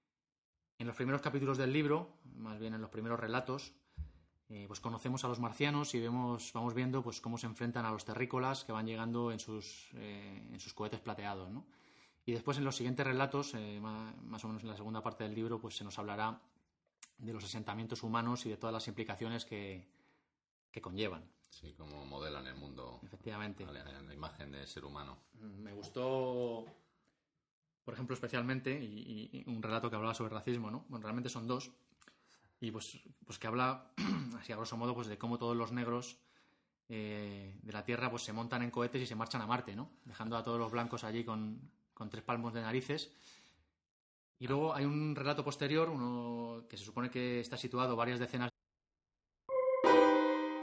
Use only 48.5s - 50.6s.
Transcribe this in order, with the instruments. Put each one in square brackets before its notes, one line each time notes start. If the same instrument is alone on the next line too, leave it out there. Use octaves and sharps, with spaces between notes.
[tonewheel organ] C5
[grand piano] D#4 G4 B4